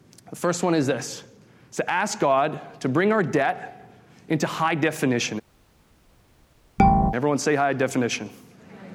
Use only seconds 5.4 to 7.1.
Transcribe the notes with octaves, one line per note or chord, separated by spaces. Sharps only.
D1 A1 G3 G5